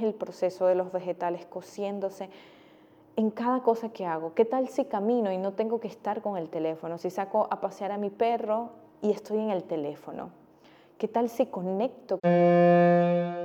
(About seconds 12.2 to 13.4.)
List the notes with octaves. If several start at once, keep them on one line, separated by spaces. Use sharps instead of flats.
F3